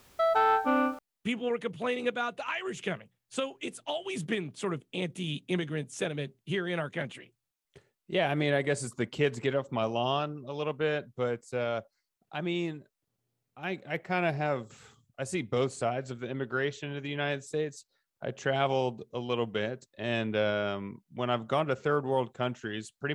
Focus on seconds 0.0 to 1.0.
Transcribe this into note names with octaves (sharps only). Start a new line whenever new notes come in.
E5
A4 G5
C4 D4